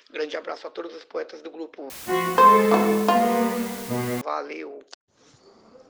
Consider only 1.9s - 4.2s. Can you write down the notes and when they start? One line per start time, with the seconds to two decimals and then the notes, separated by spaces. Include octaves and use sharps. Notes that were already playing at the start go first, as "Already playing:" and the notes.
2.07 F3 F#4
2.38 G#3 A4 C5
2.71 E3 F#4
3.08 G3 A#3 B3 F4
3.89 B2